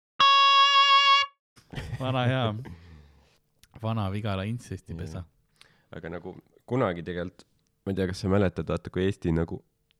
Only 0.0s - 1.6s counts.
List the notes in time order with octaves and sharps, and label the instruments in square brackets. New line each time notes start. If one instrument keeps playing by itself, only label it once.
[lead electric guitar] C#5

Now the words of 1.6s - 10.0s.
vana hea, Vana-Vigala intsestipesa. aga nagu kunagi tegelikult, ma ei tea, kas sa mäletad, vaata kui Eesti nagu